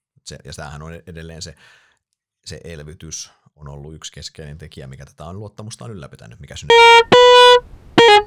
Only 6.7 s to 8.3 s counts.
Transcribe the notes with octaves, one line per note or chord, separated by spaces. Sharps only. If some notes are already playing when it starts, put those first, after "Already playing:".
Already playing: A#4
B4
A#4
G#4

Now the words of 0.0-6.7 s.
se ja tämähän on edelleen se, se elvytys on ollut yksi keskeinen tekijä, mikä tätä on luottamusta on ylläpitänyt, mikä sen